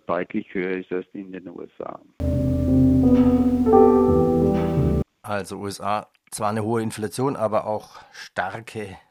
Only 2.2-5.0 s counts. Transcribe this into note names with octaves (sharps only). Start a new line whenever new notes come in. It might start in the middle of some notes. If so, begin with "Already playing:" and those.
Already playing: E1 C3 D5
C3
C3
B3
B3
A4
B3 G4
E2
G3
D2